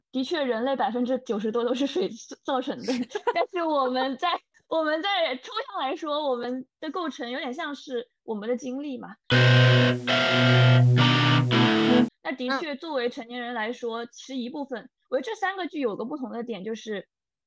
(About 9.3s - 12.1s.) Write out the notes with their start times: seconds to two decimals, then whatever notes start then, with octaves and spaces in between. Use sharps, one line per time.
9.32 B2 B4 C5 D#5
10.09 C5 E5 F5
10.98 D#3 D4 A#5
11.52 D3 A3 E4
11.88 B3